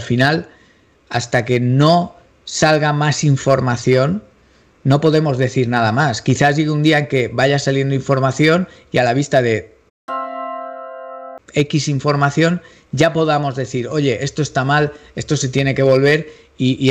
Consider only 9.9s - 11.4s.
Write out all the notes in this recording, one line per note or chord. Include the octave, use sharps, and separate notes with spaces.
C4 E5 F5